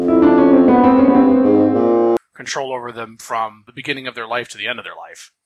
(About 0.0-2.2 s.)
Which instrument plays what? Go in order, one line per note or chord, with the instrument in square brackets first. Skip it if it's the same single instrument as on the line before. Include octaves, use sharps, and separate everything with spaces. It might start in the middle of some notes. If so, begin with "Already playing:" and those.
Already playing: [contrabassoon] F2
[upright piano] E4
D4
C#4
C4
B3
C4
C#4
B3
[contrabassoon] G2 [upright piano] C4
[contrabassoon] G#2
A#2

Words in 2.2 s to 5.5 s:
control over them from the beginning of their life to the end of their life.